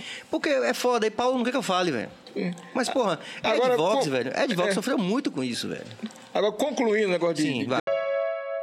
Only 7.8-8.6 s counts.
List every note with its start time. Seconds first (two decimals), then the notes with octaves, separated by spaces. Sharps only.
7.87 C#5 E5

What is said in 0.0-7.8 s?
porque é foda, e Paulo não quer que eu fale, velho. Mas, porra, Ed Agora, Vox, com- velho. Ed Vox é. sofreu muito com isso, velho. Agora, concluindo o negócio de, Sim, de vai.